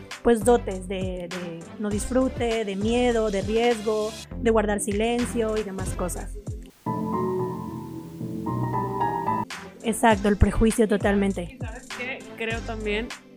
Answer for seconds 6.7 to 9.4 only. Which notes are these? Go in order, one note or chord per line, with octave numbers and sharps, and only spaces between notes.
F1 A5 B5
F#3 A#5 C6
F1 A5 B5
E2
E2
F1
B1 A#5 C6
A#5
G3 A5 B5
E3 G#5 A#5
A2 A5 B5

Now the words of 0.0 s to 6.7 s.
pues dotes de, de no disfrute, de miedo, de riesgo, de guardar silencio y demás cosas.